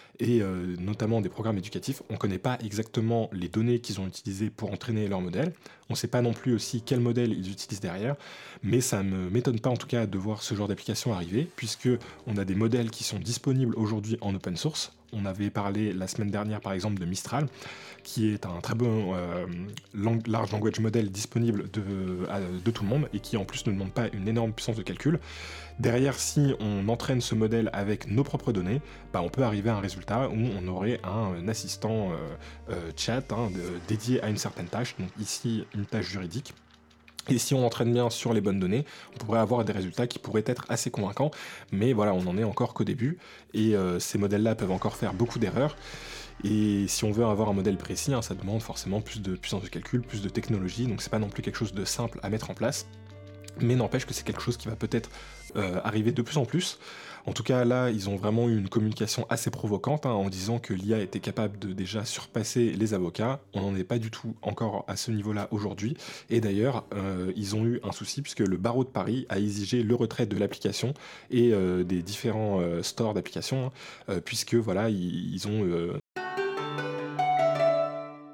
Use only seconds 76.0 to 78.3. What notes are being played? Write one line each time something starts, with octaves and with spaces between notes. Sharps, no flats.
A3 F#4
G4
D3 A4
B4
D3
F#5
D3 E5
D5
E5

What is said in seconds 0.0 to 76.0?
et euh, notamment des programmes éducatifs. On ne connaît pas exactement les données qu'ils ont utilisées pour entraîner leur modèle. On ne sait pas non plus aussi quel modèle ils utilisent derrière, mais ça ne m'étonne pas en tout cas de voir ce genre d'application arriver, puisque on a des modèles qui sont disponibles aujourd'hui en open source. On avait parlé la semaine dernière par exemple de Mistral, qui est un très bon euh, large language model disponible de, tout le monde et qui en plus ne demande pas une énorme puissance de calcul. Derrière, si on entraîne ce modèle avec nos propres données, bah, on peut arriver à un résultat où on aurait un, assistant euh, euh, chat hein, dédié à une certaine tâche, donc ici une tâche juridique. Et si on entraîne bien sur les bonnes données, on pourrait avoir des résultats qui pourraient être assez convaincants, mais voilà, on n'en est encore qu'au début, et euh, ces modèles-là peuvent encore faire beaucoup d'erreurs. Et si on veut avoir un modèle précis, hein, ça demande forcément plus de puissance de calcul, plus de technologie, donc c'est pas non plus quelque chose de simple à mettre en place. Mais n'empêche que c'est quelque chose qui va peut-être euh, arriver de plus en plus. En tout cas, là, ils ont vraiment eu une communication assez provocante hein, en disant que l'IA était capable de déjà surpasser les avocats. On n'en est pas du tout encore à ce niveau-là aujourd'hui. Et d'ailleurs, euh, ils ont eu un souci puisque le barreau de Paris a exigé le retrait de l'application et euh, des différents stores d'applications, hein, puisque voilà, ils, ont